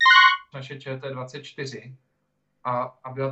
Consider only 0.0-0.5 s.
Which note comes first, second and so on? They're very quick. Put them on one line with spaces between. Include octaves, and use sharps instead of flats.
A#6 C6 F#6 C#6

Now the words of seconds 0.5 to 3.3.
naše ČT24 a, a byla